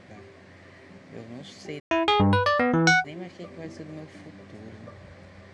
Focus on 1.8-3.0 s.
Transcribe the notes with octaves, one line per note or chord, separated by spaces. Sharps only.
E4
G#4
G2
B4
D5
B3
E3
F#5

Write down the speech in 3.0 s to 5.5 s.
nem mais o que vai ser do meu futuro.